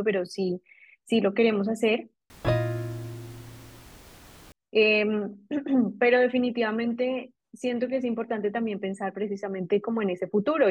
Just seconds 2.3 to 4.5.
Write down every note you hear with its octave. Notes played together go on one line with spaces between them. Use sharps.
A#2 C4 E4 F4 D#5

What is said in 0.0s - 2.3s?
pero sí, sí lo queremos hacer.